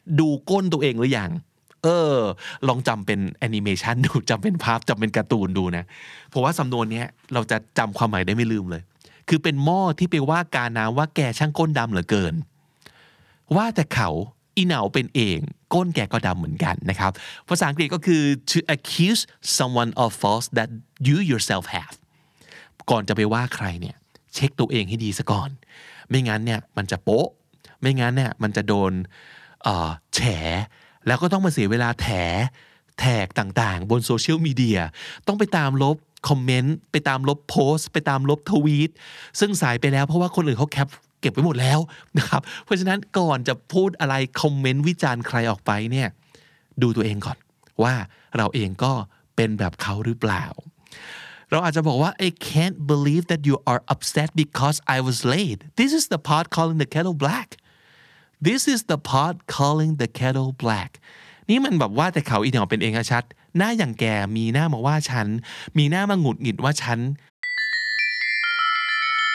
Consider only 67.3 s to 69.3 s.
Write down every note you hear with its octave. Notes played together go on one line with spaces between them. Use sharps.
B6
A6
A#6
D7
C7
F6
E6
C7
A6
C#7
G7